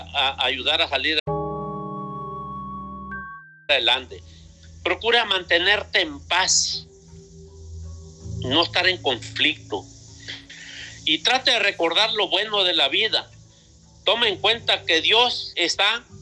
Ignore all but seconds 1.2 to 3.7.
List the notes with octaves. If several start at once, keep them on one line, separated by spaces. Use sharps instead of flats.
C#2 D#3 G3 G#4 D5 G#5 C#6
G6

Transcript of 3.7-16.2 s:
adelante. Procura mantenerte en paz, no estar en conflicto. Y trate de recordar lo bueno de la vida. Toma en cuenta que Dios está